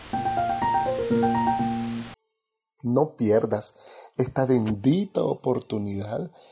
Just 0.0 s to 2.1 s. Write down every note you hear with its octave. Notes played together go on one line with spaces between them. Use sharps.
A#2 A#3 G5
G5
F5
G5
A#2 A#3 A#5
G5
C5
A#4
A#2 A#3 A#4
G5
A#5
G5
A#2 A#3 G5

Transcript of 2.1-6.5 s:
no pierdas esta bendita oportunidad